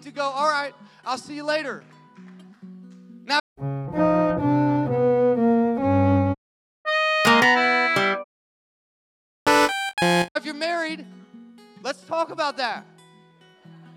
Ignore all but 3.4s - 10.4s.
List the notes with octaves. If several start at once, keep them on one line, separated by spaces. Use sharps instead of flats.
C#3
F3 D#4
C3 D4
B3
A#3
G2 C#4
D#5
G#3 A#3
B3 A#5
E4
G3
D4 A4 B4
G5
F3 G#5